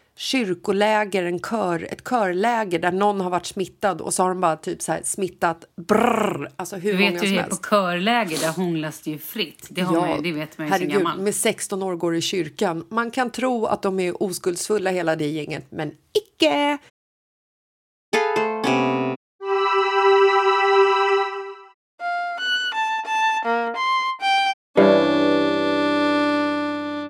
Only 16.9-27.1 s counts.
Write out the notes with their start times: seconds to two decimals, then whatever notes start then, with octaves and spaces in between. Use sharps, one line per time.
18.13 G#4 A4 B4 F5
18.36 A3 C5
18.64 C3 B3 C#4
19.39 G4 B5 E6
22.01 F5
22.40 F#6
22.74 A5
23.06 A5
23.45 A#3
23.76 C6
24.21 G5
24.77 G2 E3 C#4 D4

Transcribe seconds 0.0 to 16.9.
kyrkoläger, en kör, ett körläger där någon har varit smittad och så har de bara typ så här smittat brrr, alltså hur Du många vet som ju det är på helst. körläger, där hånglas det ju fritt. Det, har man ju, det vet man ju som herregud, gammal. med 16 år går i kyrkan. Man kan tro att de är oskuldsfulla hela det gänget, men icke!